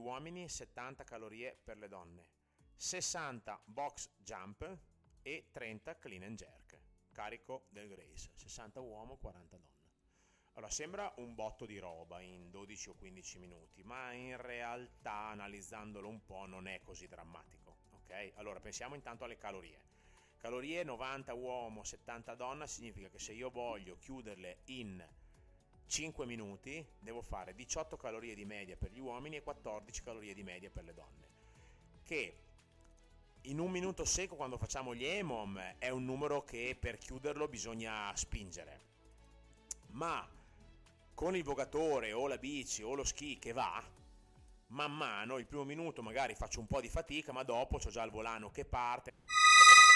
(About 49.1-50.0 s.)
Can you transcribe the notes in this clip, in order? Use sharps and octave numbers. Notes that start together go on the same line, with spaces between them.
D#6 B6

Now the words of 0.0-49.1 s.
uomini, 70 calorie per le donne. 60 box jump e 30 clean and jerk. Carico del Grace, 60 uomo, 40 donne. Allora, sembra un botto di roba in 12 o 15 minuti, ma in realtà analizzandolo un po' non è così drammatico, ok? Allora, pensiamo intanto alle calorie. Calorie 90 uomo, 70 donna significa che se io voglio chiuderle in 5 minuti, devo fare 18 calorie di media per gli uomini e 14 calorie di media per le donne. Che in un minuto secco quando facciamo gli EMOM è un numero che per chiuderlo bisogna spingere. Ma con il vogatore o la bici o lo ski che va, man mano il primo minuto magari faccio un po' di fatica, ma dopo ho già il volano che parte